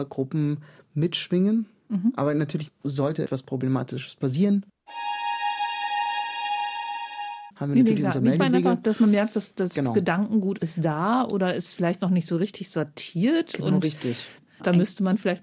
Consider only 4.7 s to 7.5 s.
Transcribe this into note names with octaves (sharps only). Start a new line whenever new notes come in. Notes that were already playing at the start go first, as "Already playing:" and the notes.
G#5 A#5